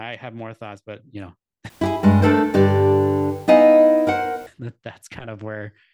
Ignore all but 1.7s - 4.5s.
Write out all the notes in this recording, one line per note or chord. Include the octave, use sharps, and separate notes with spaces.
E4 G4 G#4
G2 G#3
A3 A#3 D4 A4 A#4 C5
G2 D3 G4 D5
B3 D#4 E4 D#5 F5 G#5
A#4 C5 F#5